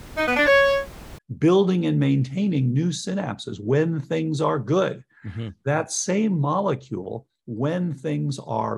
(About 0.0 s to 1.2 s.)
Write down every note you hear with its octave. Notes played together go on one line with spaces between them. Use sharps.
D#4
B3
D4
C#5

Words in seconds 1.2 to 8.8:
building and maintaining new synapses when things are good. Mm-hmm. That same molecule when things are